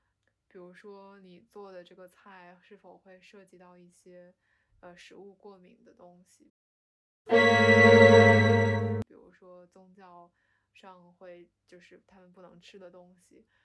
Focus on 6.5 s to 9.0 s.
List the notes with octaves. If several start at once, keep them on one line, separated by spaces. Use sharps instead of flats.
G#2 A3 A#3 C#5 B6